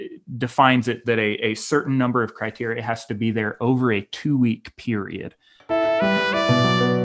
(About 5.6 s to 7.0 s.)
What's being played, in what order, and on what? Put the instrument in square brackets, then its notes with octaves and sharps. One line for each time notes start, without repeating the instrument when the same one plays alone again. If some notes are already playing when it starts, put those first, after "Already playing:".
[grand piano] E4 [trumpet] A4
[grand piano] E4
[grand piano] G3 [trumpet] B4
[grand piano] G3
[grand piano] E4 [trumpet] D5
[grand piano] B2
F#3
B3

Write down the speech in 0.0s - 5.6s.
defines it that a, a certain number of criteria has to be there over a two week period,